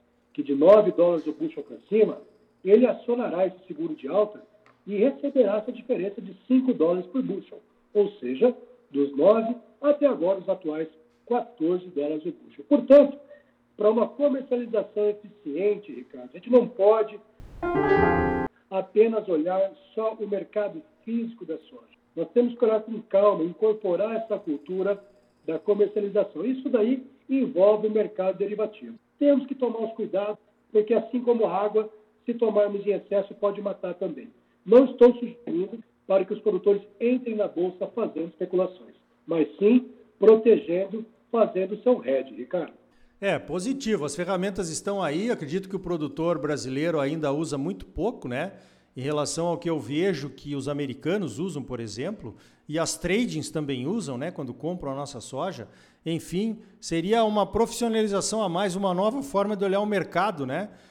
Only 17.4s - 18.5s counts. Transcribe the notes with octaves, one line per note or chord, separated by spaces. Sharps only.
F4
D3 G4
G#4
G4
F2
F4 G#4
F2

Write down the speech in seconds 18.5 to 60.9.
apenas olhar só o mercado físico da soja. Nós temos que olhar com calma, incorporar essa cultura da comercialização. Isso daí envolve o mercado derivativo. Temos que tomar os cuidados, porque assim como a água, se tomarmos em excesso, pode matar também. Não estou sugerindo para que os produtores entrem na bolsa fazendo especulações, mas sim protegendo, fazendo seu hedge, Ricardo. É, positivo. As ferramentas estão aí. Acredito que o produtor brasileiro ainda usa muito pouco, né? Em relação ao que eu vejo que os americanos usam, por exemplo, e as tradings também usam, né, quando compram a nossa soja. Enfim, seria uma profissionalização a mais, uma nova forma de olhar o mercado, né?